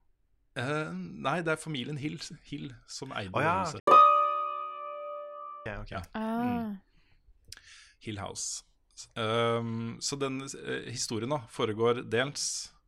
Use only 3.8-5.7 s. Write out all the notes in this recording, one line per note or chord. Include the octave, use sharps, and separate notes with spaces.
D5 D#6